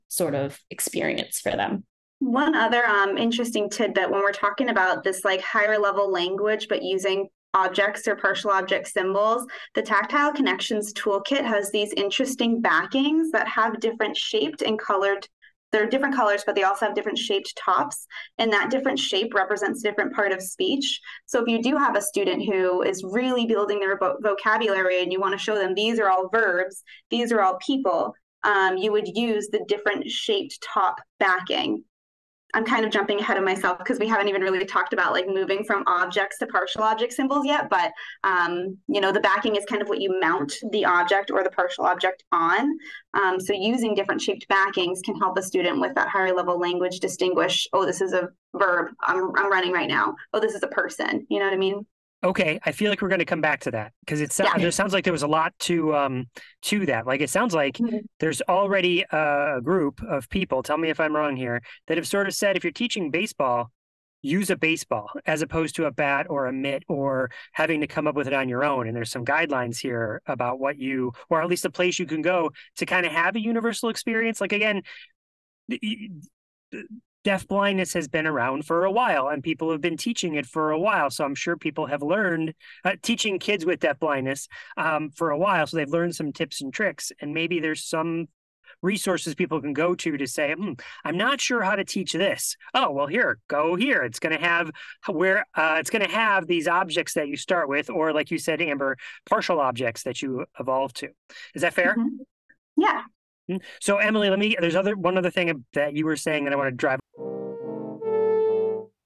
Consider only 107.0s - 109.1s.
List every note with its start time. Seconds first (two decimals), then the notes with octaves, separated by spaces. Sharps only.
107.16 C3 D#3 G3 A#4
107.60 C3 D#3 A3
108.02 A#2 G3 A4
108.45 A2 G3